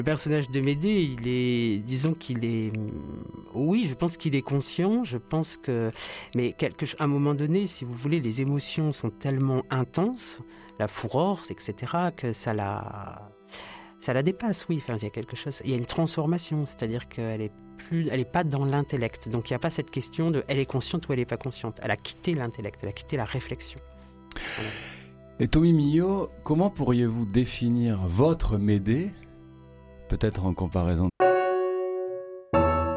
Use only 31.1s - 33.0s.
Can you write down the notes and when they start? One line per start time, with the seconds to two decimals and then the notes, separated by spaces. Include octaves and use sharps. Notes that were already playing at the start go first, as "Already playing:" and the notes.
31.20 F#4 C#5
32.53 E2 E3 C#5 A5 E6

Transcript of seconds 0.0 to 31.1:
le personnage de Médée, il est, disons qu'il est, oui, je pense qu'il est conscient. Je pense que, mais quelque, à un moment donné, si vous voulez, les émotions sont tellement intenses, la fureur, etc., que ça la, ça la dépasse. Oui, enfin, il y a quelque chose. Il y a une transformation, c'est-à-dire qu'elle est plus, elle est pas dans l'intellect. Donc il n'y a pas cette question de, elle est consciente ou elle n'est pas consciente. Elle a quitté l'intellect, elle a quitté la réflexion. Et Tommy Millot, comment pourriez-vous définir votre Médée, peut-être en comparaison